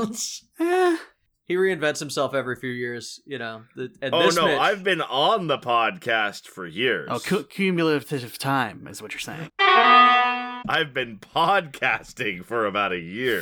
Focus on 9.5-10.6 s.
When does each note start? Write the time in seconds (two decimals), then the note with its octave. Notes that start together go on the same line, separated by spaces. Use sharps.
9.59 G4
9.67 F#4
9.75 A#3
9.83 B3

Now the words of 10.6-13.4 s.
I've been podcasting for about a year.